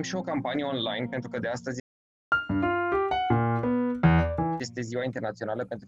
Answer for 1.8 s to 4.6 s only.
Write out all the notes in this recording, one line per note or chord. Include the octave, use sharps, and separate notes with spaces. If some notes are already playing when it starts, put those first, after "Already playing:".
F6
G2
F4
G4
F#5
A#2
B3
E2
D5
E3